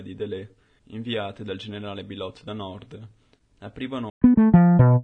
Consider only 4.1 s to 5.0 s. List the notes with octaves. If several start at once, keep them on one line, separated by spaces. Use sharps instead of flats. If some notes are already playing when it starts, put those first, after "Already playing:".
B3
A3
F3
B2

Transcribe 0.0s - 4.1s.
Didelé, inviate dal generale Bilot da nord, aprivano